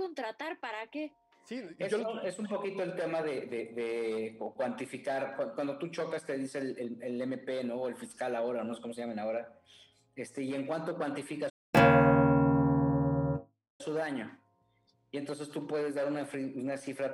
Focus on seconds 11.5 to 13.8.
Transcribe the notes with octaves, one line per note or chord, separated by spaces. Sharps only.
D#2 C#3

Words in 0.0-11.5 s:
contratar para qué? Sí, es un poquito el tema de, cuantificar. Cuando tú chocas, te dice el, MP, ¿no? O el fiscal ahora, no sé cómo se llaman ahora. Este, y en cuánto cuantifica